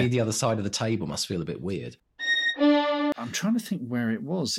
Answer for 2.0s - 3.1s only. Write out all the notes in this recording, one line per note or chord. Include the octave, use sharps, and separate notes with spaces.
A#6
D4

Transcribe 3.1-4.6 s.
I'm trying to think where it was.